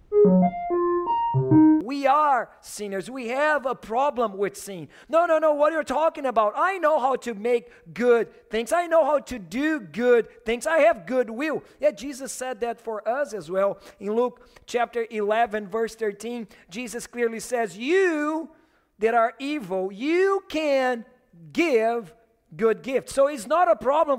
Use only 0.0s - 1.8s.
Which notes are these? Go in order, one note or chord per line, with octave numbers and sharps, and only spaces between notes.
G#4
F#3
F5
F4
A#5
C3
D#4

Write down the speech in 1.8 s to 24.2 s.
We are sinners. We have a problem with sin. No, no, no. What are you're talking about? I know how to make good things. I know how to do good things. I have goodwill. Yeah, Jesus said that for us as well. In Luke chapter 11, verse 13, Jesus clearly says, You that are evil, you can give good gifts. So it's not a problem